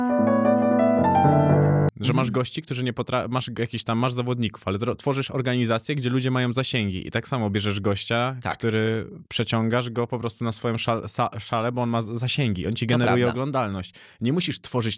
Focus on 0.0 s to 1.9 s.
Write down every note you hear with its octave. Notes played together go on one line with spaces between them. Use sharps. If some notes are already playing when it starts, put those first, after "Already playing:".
Already playing: B3
D5
A2
C#5
B3 D5
D5
B3
E5
F#1
A5
G5
D3
E5
G1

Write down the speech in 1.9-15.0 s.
że Mhm. masz gości, którzy nie potrafią, masz jakiś tam, masz zawodników, ale tworzysz organizację, gdzie ludzie mają zasięgi i tak samo bierzesz gościa, Tak. który przeciągasz go po prostu na swoim szale, bo on ma zasięgi, on ci generuje oglądalność. Nie musisz tworzyć